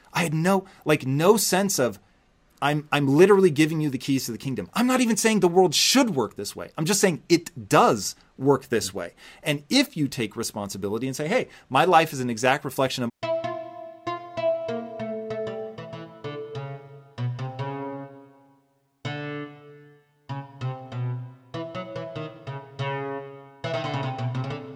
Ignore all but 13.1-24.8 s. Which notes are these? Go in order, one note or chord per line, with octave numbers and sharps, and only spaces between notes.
E4
F4
F4
E4
A#3
A3
A3
G3
E3
E3
D3
C#3
B2
C3
C#3
D3
C#3
C3
B2
E3
F#3
E3
D#3
C#3
C#3
E3
D#3
D3
C#3
C3
B2
C3
C#3
D3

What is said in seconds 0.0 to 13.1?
I had no, like, no sense of, I'm, I'm literally giving you the keys to the kingdom. I'm not even saying the world should work this way. I'm just saying it does work this way. And if you take responsibility and say, hey, my life is an exact reflection of